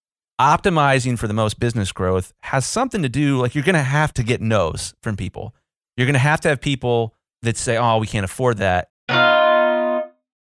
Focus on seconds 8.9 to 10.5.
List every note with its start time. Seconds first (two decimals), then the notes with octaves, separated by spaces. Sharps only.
9.09 B3 D#4 F4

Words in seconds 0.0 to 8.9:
Optimizing for the most business growth has something to do, like, you're going to have to get no's from people. You're going to have to have people that say, oh, we can't afford that.